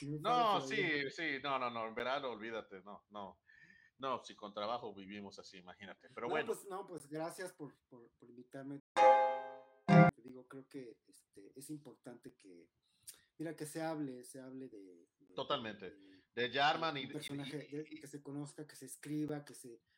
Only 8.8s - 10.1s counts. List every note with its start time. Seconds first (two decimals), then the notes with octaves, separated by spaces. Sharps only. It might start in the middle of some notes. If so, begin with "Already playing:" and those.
8.97 C3 G#4 C5
9.89 D#3 E3 G3 E4 G4 C5 F5